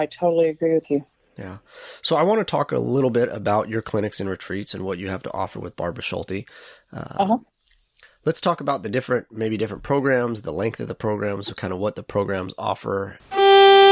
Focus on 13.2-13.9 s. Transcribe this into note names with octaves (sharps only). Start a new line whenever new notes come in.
G4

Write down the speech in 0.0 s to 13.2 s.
totally agree with you. Yeah. So I want to talk a little bit about your clinics and retreats and what you have to offer with Barbara Schulte. Uh, uh-huh. Let's talk about the different, maybe different programs, the length of the programs, kind of what the programs offer